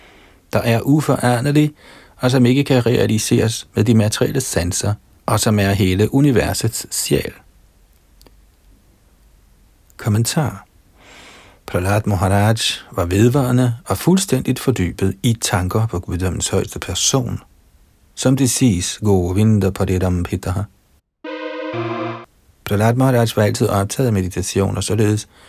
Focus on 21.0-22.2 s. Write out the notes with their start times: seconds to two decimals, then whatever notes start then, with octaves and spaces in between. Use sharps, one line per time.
21.24 D#4 B4 C5
21.72 A#2 E4 F4 C5 D6 D#6